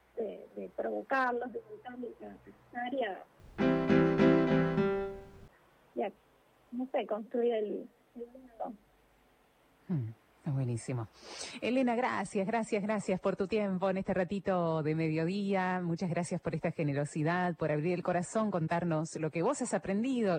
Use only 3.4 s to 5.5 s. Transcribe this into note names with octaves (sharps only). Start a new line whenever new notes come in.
E3 G3 C4 E4
E3 G3 C4 E4
E3 G3 C4 E4
E3 G3 C4 E4
G3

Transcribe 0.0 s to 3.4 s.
de, provocarlos, de a pensar